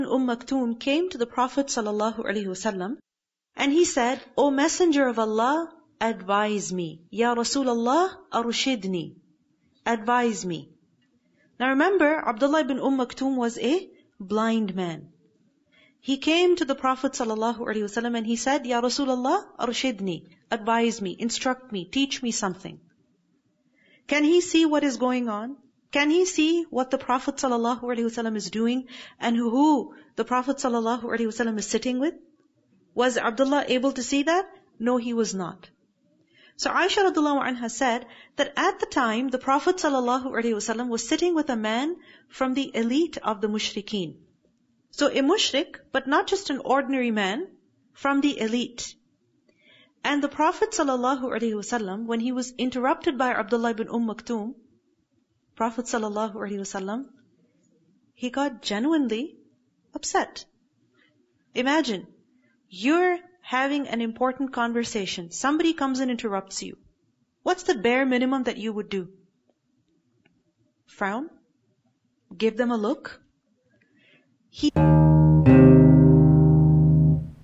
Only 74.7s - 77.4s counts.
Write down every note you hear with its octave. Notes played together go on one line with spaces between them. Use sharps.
D#2
D#2 C3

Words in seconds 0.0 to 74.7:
Umm Maktoum came to the Prophet ﷺ and he said, O Messenger of Allah, advise me. Ya Rasulullah, arushidni. Advise me. Now remember, Abdullah ibn Umm Maktoum was a blind man. He came to the Prophet ﷺ and he said, Ya Rasulullah, arshidni, advise me, instruct me, teach me something. Can he see what is going on? Can he see what the Prophet ﷺ is doing and who the Prophet ﷺ is sitting with? Was Abdullah able to see that? No, he was not. So Aisha radiallahu anha said that at the time the Prophet ﷺ was sitting with a man from the elite of the mushrikeen. So a mushrik, but not just an ordinary man, from the elite. And the Prophet ﷺ, when he was interrupted by Abdullah ibn Umm Maktoum, Prophet ﷺ, he got genuinely upset. Imagine, you're having an important conversation. Somebody comes and interrupts you. What's the bare minimum that you would do? Frown? Give them a look? He